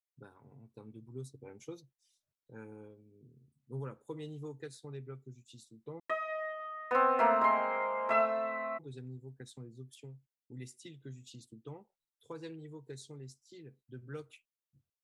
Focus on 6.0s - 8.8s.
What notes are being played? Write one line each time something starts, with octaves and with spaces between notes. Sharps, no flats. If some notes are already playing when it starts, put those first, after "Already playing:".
D#5
B3 C4
A3 A#3
G#3 C6
A3 E5 E6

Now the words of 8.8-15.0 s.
Deuxième niveau, quelles sont les options ou les styles que j'utilise tout le temps? Troisième niveau, quels sont les styles de blocs